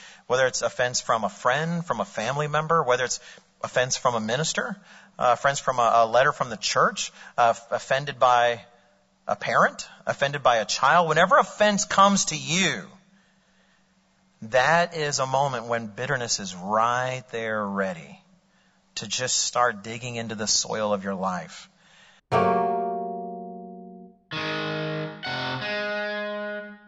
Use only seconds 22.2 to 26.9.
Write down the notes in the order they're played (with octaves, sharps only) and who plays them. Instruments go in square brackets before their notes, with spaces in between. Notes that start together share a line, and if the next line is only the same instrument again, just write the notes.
[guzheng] F#3 A3 A#3 G4
[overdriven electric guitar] D#3 G#3
C3 F#5
G#3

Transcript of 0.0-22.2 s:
whether it's offense from a friend, from a family member, whether it's offense from a minister, uh, friends from a, a, letter from the church, uh, offended by a parent, offended by a child, whenever offense comes to you, that is a moment when bitterness is right there ready to just start digging into the soil of your life